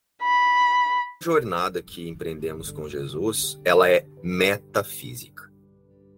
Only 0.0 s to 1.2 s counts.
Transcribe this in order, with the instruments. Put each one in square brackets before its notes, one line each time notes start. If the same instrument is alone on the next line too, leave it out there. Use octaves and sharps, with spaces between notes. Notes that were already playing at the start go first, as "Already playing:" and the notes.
[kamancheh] B5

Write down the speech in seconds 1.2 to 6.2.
jornada que empreendemos com Jesus, ela é metafísica